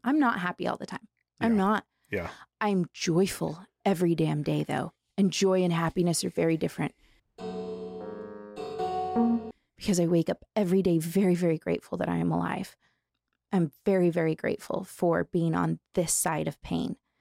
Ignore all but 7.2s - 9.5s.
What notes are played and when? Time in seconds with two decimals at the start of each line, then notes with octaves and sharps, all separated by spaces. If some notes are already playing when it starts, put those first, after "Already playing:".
7.39 B1 F#2 A2
8.00 G#2
8.57 A#1 G2 D3
8.79 F2 D3 F#3 F#4
9.16 A#3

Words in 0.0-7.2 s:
I'm not happy all the time. I'm not. Yeah. I'm joyful every damn day though. And joy and happiness are very different